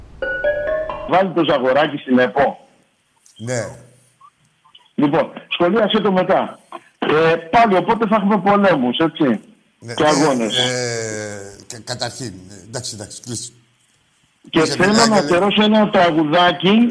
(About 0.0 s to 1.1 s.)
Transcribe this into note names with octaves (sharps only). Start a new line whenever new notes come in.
C5
D5
D#5
B5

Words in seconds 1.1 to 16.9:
βάλει το Ζαγοράκι στην ΕΠΟ. Ναι. Λοιπόν, σχολίασε το μετά. Ε, πάλι οπότε θα έχουμε πολέμους, έτσι. Ναι. Και αγώνες. Ε, ε, κα- καταρχήν, ε, εντάξει, εντάξει, κλείσει. Και Είσαι θέλω μιλάει να και λέει- αφιερώσω ένα τραγουδάκι